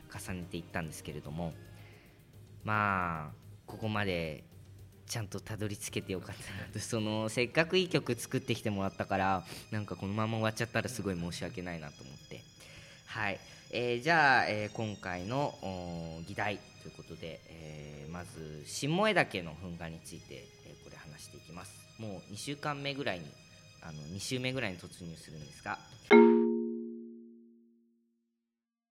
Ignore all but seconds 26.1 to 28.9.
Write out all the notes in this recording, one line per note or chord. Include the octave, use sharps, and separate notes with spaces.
A#3 F4 G#4